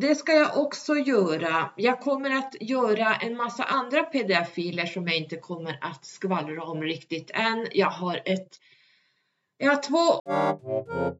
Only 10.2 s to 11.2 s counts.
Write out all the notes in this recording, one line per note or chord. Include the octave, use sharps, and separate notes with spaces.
D#3 G3 D4 G4 C#5 F5
A2 C3
F2 C#3 F3 A#4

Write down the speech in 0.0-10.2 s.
det ska jag också göra. Jag kommer att göra en massa andra pdf-filer som jag inte kommer att skvallra om riktigt än. Jag har ett jag har två